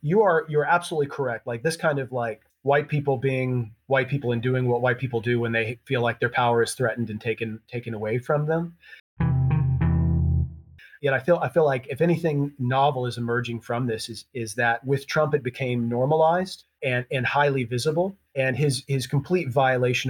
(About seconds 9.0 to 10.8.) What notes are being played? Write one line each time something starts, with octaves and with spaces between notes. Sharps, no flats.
E2 C3 E3
D#3
E2 C3 E3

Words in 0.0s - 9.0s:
You are you're absolutely correct. Like this kind of like white people being white people and doing what white people do when they feel like their power is threatened and taken taken away from them.